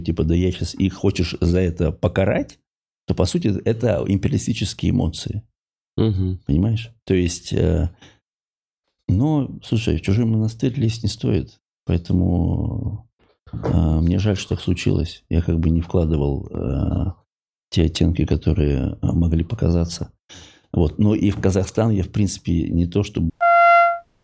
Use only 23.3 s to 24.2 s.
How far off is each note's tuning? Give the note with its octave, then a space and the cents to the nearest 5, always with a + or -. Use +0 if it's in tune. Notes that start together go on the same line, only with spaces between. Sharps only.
F5 -25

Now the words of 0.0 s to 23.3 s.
типа, да я сейчас их хочешь за это покарать, то, по сути, это империалистические эмоции. Мгм. Понимаешь? То есть, э, но, слушай, в чужой монастырь лезть не стоит. Поэтому э, мне жаль, что так случилось. Я как бы не вкладывал э, те оттенки, которые э, могли показаться. Вот. Но и в Казахстан я, в принципе, не то, чтобы